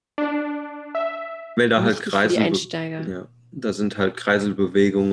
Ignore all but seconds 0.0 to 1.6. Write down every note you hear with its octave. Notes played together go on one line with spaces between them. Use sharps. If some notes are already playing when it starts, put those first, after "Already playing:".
D4
E5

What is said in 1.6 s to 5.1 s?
Weil da halt Kreisel, Einsteiger. ja, da sind halt Kreiselbewegungen